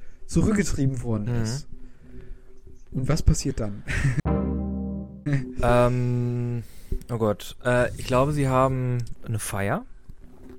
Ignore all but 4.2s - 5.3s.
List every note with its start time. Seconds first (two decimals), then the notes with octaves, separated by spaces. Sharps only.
4.25 D2 C3 D#3 G3 C4